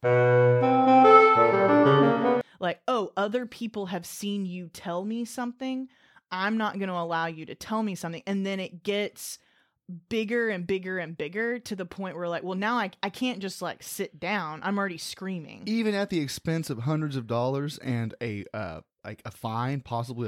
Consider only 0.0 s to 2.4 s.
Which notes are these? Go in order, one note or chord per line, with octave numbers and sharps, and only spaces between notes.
B2
C4
C4
A4
A#2
G3
D4
C#3
A#3
B3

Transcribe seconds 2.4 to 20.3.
Like, oh, other people have seen you tell me something. I'm not going to allow you to tell me something. And then it gets bigger and bigger and bigger to the point where like, well, now I, I can't just like sit down. I'm already screaming. Even at the expense of hundreds of dollars and a uh, like a fine, possibly